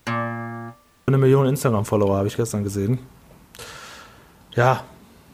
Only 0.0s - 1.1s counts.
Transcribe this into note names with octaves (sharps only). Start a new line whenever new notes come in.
A#2